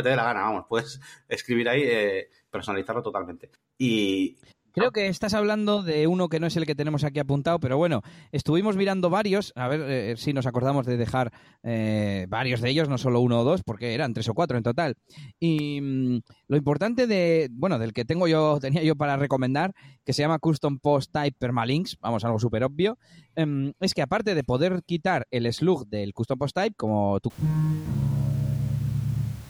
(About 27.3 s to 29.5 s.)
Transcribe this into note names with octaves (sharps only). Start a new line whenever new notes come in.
G1 D#3
D1 C#2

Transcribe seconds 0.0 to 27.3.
te dé la gana, vamos, puedes escribir ahí, eh, personalizarlo totalmente. Y, Creo que estás hablando de uno que no es el que tenemos aquí apuntado, pero bueno, estuvimos mirando varios, a ver eh, si nos acordamos de dejar eh, varios de ellos, no solo uno o dos, porque eran tres o cuatro en total. Y mm, lo importante de, bueno, del que tengo yo, tenía yo para recomendar, que se llama Custom Post Type Permalinks, vamos, algo súper obvio, em, es que aparte de poder quitar el slug del Custom Post Type, como tú